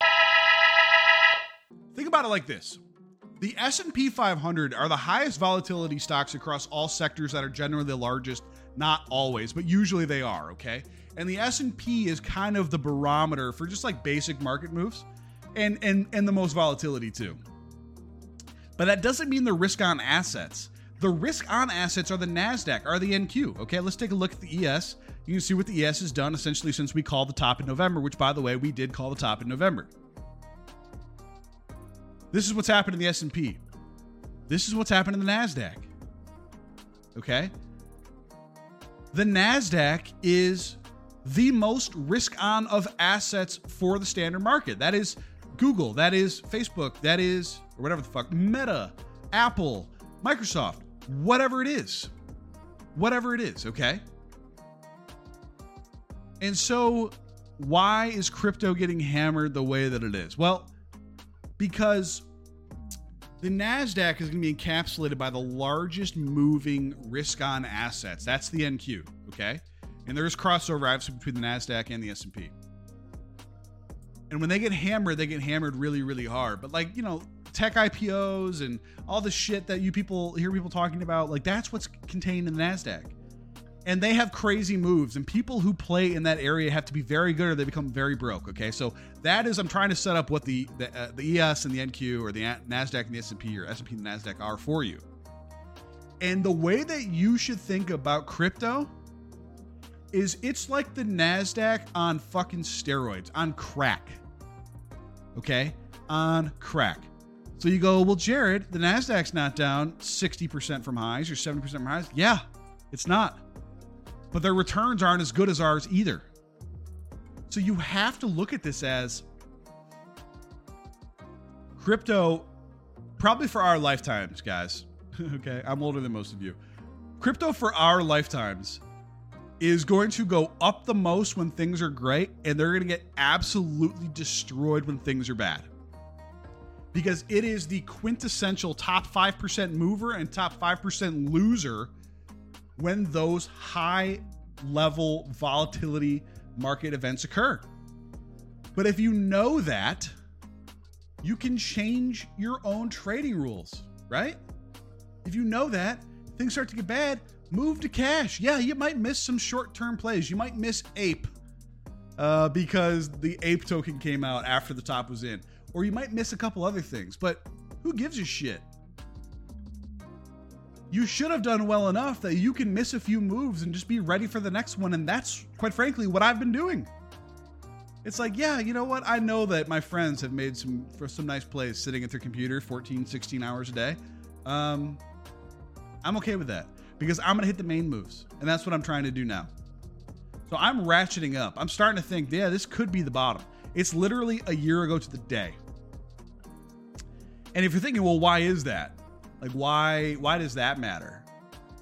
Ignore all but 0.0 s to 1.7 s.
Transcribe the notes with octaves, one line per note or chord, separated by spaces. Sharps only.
E5 G#5 A#5 B5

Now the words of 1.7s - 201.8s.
Think about it like this. The S&P 500 are the highest volatility stocks across all sectors that are generally the largest not always, but usually they are, okay? And the S&P is kind of the barometer for just like basic market moves and and and the most volatility too. But that doesn't mean the risk on assets. The risk on assets are the Nasdaq, are the NQ. Okay, let's take a look at the ES. You can see what the ES has done essentially since we called the top in November, which by the way, we did call the top in November. This is what's happened in the S&P. This is what's happened in the Nasdaq. Okay? the NASDAQ is the most risk on of assets for the standard market. That is Google, that is Facebook, that is, or whatever the fuck, Meta, Apple, Microsoft, whatever it is. Whatever it is, okay? And so, why is crypto getting hammered the way that it is? Well, because the NASDAQ is going to be encapsulated by the largest moving risk on assets. That's the NQ, okay? And there's crossover obviously between the NASDAQ and the S&P. And when they get hammered, they get hammered really, really hard. But like, you know, tech IPOs and all the shit that you people hear people talking about, like that's what's contained in the NASDAQ. And they have crazy moves and people who play in that area have to be very good or they become very broke okay? So that is i'm trying to set up what the the, uh, the es and the nq or the nasdaq and the s&p or s&p and nasdaq are for you. And the way that you should think about crypto is it's like the nasdaq on fucking steroids on crack okay? On crack so you go well jared the nasdaq's not down 60% from highs or 70% from highs yeah it's not but their returns aren't as good as ours either. So you have to look at this as crypto, probably for our lifetimes, guys. okay, I'm older than most of you. Crypto for our lifetimes is going to go up the most when things are great, and they're going to get absolutely destroyed when things are bad. Because it is the quintessential top 5% mover and top 5% loser when those high level volatility market events occur. But if you know that, you can change your own trading rules, right? If you know that, things start to get bad, move to cash. Yeah, you might miss some short term plays. You might miss Ape uh, because the Ape token came out after the top was in. Or you might miss a couple other things, but who gives a shit? You should have done well enough that you can miss a few moves and just be ready for the next one. And that's, quite frankly, what I've been doing. It's like, yeah, you know what? I know that my friends have made some for some nice plays sitting at their computer 14, 16 hours a day. Um, I'm okay with that because I'm going to hit the main moves. And that's what I'm trying to do now. So I'm ratcheting up. I'm starting to think, yeah, this could be the bottom. It's literally a year ago to the day. And if you're thinking, well, why is that? Like, why why does that matter?